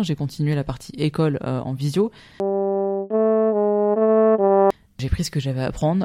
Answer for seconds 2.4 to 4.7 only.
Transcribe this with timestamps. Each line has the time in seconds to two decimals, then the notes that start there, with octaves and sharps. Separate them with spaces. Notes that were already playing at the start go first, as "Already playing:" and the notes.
Already playing: G3
3.11 A3
3.53 G#3
3.96 A3
4.39 G3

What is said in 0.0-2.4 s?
J'ai continué la partie école euh, en visio.